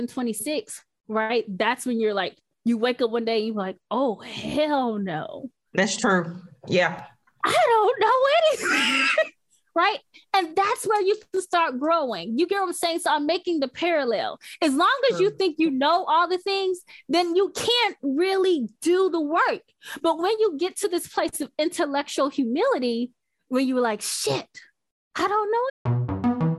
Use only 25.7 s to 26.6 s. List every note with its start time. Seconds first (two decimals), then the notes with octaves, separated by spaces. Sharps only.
25.85 B2
26.08 G2
26.24 B3
26.40 E3